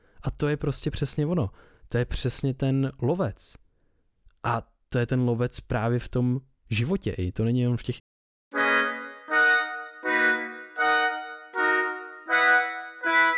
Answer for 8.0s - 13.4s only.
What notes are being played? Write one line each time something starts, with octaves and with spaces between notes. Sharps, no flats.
A#3 C#4 G#4 B4 D#5
D#4 A#4 D#5 F#5
A#3 D#4 F#4 B4
D#4 A#4 D#5 F#5
D#4 F#4 A#4
E4 B4 D#5 F#5
E4 B4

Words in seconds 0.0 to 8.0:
A to je prostě přesně ono. To je přesně ten lovec. A to je ten lovec právě v tom životě i, to není jen v těch